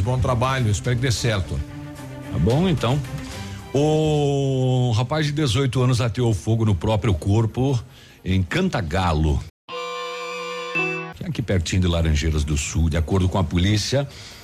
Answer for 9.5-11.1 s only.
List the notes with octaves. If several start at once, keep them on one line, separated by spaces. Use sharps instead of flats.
F3 B4 D6
E3 F#4 E7